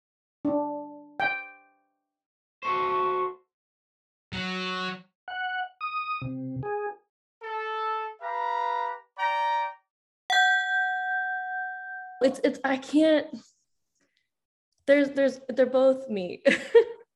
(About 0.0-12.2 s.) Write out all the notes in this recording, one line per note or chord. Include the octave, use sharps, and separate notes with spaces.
D4
G5
F#4 A4 C5 C#6
F#3
F#5
D#6
C3
G#4
A4
G4 B4 F5 A#5
D5 G5 A#5
F#5 G6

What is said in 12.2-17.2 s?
It's it's I can't. There's there's they're both me,